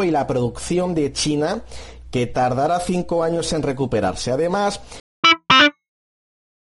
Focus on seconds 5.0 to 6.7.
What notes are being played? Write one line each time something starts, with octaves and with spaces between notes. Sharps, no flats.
E4
C4
D4